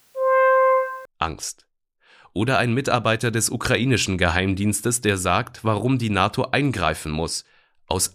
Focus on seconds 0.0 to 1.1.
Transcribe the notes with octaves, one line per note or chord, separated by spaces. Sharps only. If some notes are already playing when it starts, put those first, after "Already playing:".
C5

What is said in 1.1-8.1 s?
Angst. Oder ein Mitarbeiter des ukrainischen Geheimdienstes, der sagt, warum die NATO eingreifen muss, aus